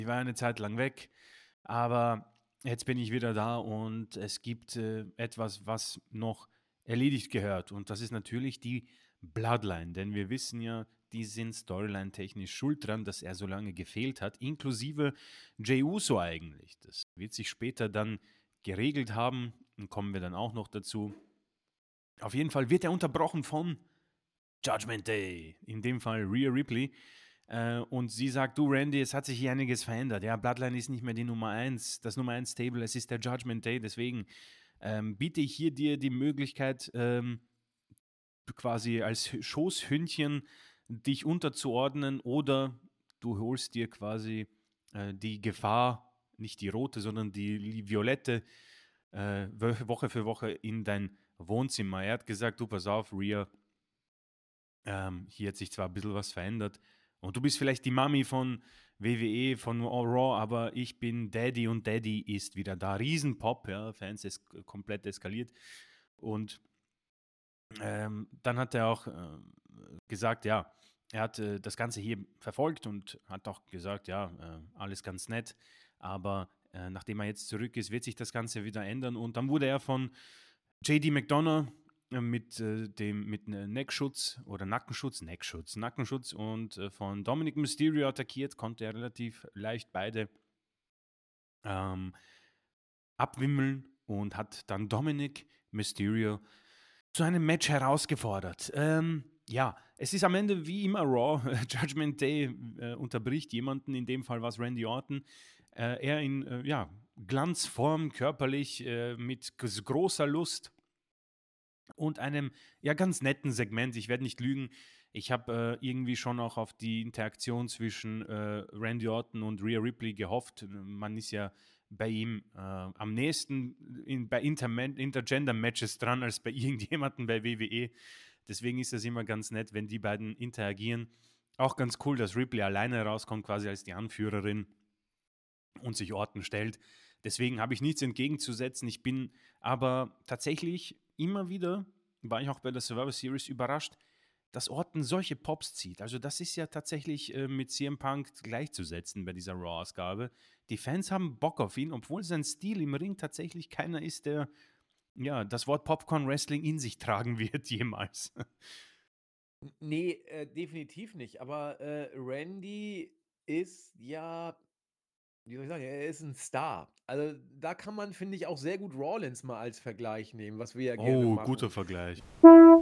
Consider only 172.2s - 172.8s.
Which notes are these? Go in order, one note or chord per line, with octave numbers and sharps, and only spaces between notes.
E4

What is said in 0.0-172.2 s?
Ich war eine Zeit lang weg, aber jetzt bin ich wieder da und es gibt äh, etwas, was noch erledigt gehört und das ist natürlich die Bloodline, denn wir wissen ja, die sind storyline-technisch schuld dran, dass er so lange gefehlt hat, inklusive Jey Uso eigentlich. Das wird sich später dann geregelt haben, und kommen wir dann auch noch dazu. Auf jeden Fall wird er unterbrochen von Judgment Day, in dem Fall Rhea Ripley. Äh, und sie sagt, du Randy, es hat sich hier einiges verändert. Ja, Bloodline ist nicht mehr die Nummer 1, das Nummer 1 Table, es ist der Judgment Day, deswegen ähm, biete ich hier dir die Möglichkeit, ähm, quasi als Schoßhündchen dich unterzuordnen oder du holst dir quasi äh, die Gefahr, nicht die rote, sondern die violette äh, Woche für Woche in dein Wohnzimmer. Er hat gesagt, du pass auf, Rhea, ähm, hier hat sich zwar ein bisschen was verändert und du bist vielleicht die Mami von WWE, von Raw, aber ich bin Daddy und Daddy ist wieder da. Riesenpop, ja, Fans ist komplett eskaliert und ähm, dann hat er auch äh, gesagt, ja, er hat äh, das Ganze hier verfolgt und hat auch gesagt, ja, äh, alles ganz nett, aber äh, nachdem er jetzt zurück ist, wird sich das Ganze wieder ändern. Und dann wurde er von JD McDonough äh, mit äh, dem mit Neckschutz oder Nackenschutz, Neckschutz, Nackenschutz und äh, von Dominic Mysterio attackiert, konnte er relativ leicht beide ähm, abwimmeln und hat dann Dominic Mysterio zu einem Match herausgefordert. Ähm, ja, es ist am Ende wie immer Raw. Judgment Day äh, unterbricht jemanden, in dem Fall war es Randy Orton. Äh, er in äh, ja, Glanzform, körperlich, äh, mit großer Lust und einem ja ganz netten Segment. Ich werde nicht lügen. Ich habe äh, irgendwie schon auch auf die Interaktion zwischen äh, Randy Orton und Rhea Ripley gehofft. Man ist ja bei ihm äh, am nächsten in, bei Inter Intergender-Matches dran als bei irgendjemandem bei WWE. Deswegen ist es immer ganz nett, wenn die beiden interagieren. Auch ganz cool, dass Ripley alleine rauskommt, quasi als die Anführerin und sich Orten stellt. Deswegen habe ich nichts entgegenzusetzen. Ich bin aber tatsächlich immer wieder, war ich auch bei der Survivor Series überrascht, dass Orton solche Pops zieht. Also das ist ja tatsächlich äh, mit CM Punk gleichzusetzen bei dieser Raw-Ausgabe. Die Fans haben Bock auf ihn, obwohl sein Stil im Ring tatsächlich keiner ist, der ja, das Wort Popcorn Wrestling in sich tragen wird jemals. Nee, äh, definitiv nicht. Aber äh, Randy ist ja wie soll ich sagen, er ist ein Star. Also, da kann man, finde ich, auch sehr gut Rollins mal als Vergleich nehmen, was wir ja gerne Oh, machen, guter Vergleich.